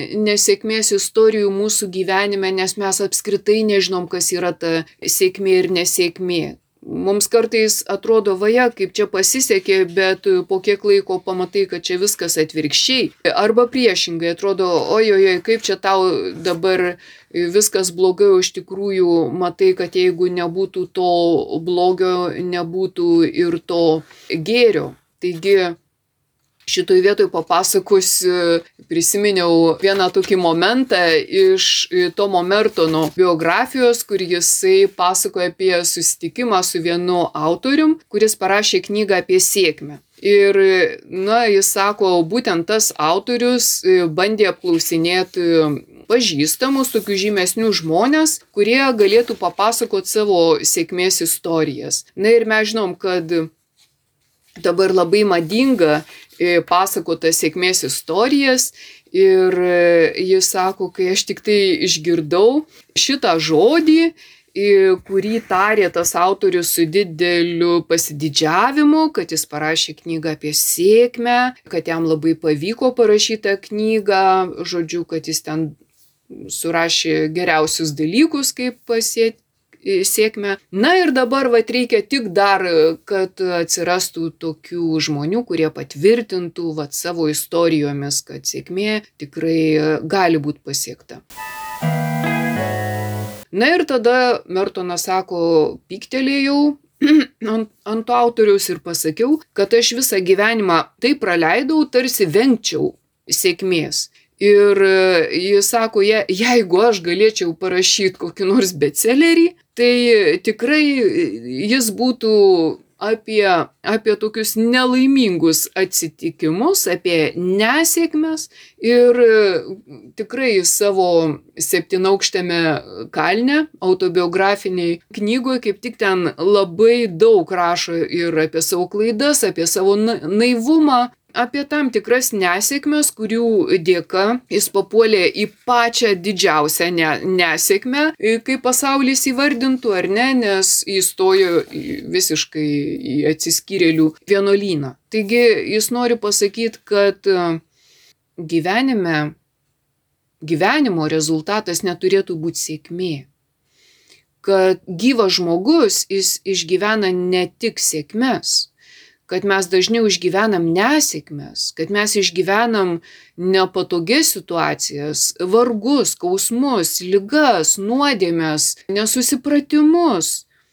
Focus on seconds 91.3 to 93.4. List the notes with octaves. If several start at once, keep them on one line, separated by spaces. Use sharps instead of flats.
D#5 A5 B5
D#3 A#3 B4 E5 F5 G5
E4 G#4
G#2 F#4 A4 C#5 D#5 E5 B5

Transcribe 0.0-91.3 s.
nesėkmės istorijų mūsų gyvenime, nes mes apskritai nežinom, kas yra ta sėkmė ir nesėkmė. Mums kartais atrodo, vaja, kaip čia pasisekė, bet po kiek laiko pamatai, kad čia viskas atvirkščiai. Arba priešingai atrodo, ojojoj, kaip čia tau dabar viskas blogai, o iš tikrųjų matai, kad jeigu nebūtų to blogio, nebūtų ir to gėrio. Taigi Šitoj vietoj papasakosiu, prisiminiau vieną tokį momentą iš Tomo Mertono biografijos, kur jisai pasakoja apie susitikimą su vienu autorium, kuris parašė knygą apie sėkmę. Ir, na, jis sako, būtent tas autorius bandė apklausinėti pažįstamus, tokių žymesnių žmonės, kurie galėtų papasakoti savo sėkmės istorijas. Na ir mes žinom, kad dabar labai madinga pasakota sėkmės istorijas ir e, jis sako, kai aš tik tai išgirdau šitą žodį, kurį tarė tas autorius su dideliu pasididžiavimu, kad jis parašė knygą apie sėkmę, kad jam labai pavyko parašyti knygą, žodžiu, kad jis ten surašė geriausius dalykus, kaip pasiekti sėkmę. Na ir dabar vat reikia tik dar, kad atsirastų tokių žmonių, kurie patvirtintų vat savo istorijomis, kad sėkmė tikrai gali būti pasiekta.